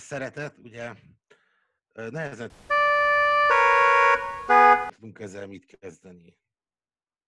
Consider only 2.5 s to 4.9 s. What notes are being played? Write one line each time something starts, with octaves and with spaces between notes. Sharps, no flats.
D5
A#4 B4 C#5
B3 G#4 B4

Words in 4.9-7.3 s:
tudunk ezzel mit kezdeni.